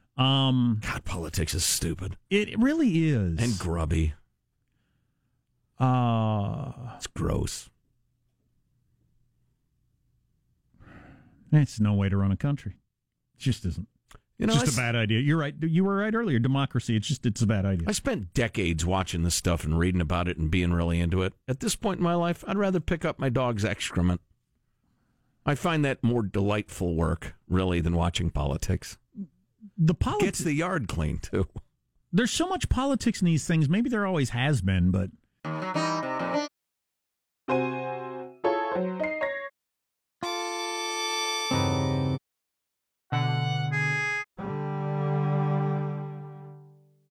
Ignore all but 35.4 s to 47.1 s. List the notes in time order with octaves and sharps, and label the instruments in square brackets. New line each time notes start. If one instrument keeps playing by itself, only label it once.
[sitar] D#2
F#3
E3 G3 D#4
C3
F2 A#2
D4
[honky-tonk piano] C3 F#4 C5 G#5 D#7
E4 F4 G#4 A4 C#5
F#3 C5
D#4 C7
C#5 A#6
[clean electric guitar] F4 [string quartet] A4 D6
[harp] E2 G2 C#3 [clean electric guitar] C4 D#4 B4
[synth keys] B2 D3 [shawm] F#5
[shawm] G#4
[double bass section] D3 G3